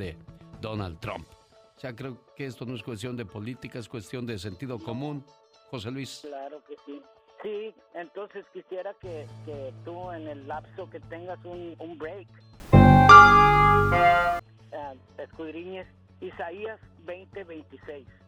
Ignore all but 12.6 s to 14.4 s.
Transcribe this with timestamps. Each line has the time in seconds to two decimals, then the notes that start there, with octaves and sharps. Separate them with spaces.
12.73 G1 C#4 C5 G5
13.09 G#4 D6 F6
13.92 F3 F5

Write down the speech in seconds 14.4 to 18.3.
uh, escudriñes Isaías 20:26.